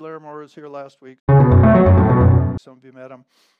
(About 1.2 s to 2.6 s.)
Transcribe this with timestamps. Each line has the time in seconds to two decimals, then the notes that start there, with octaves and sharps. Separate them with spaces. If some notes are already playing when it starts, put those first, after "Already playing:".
1.29 C#3
1.40 B2
1.52 F#2
1.63 A3
1.75 F#3
1.86 F#2
1.98 A2
2.10 B2
2.21 F#2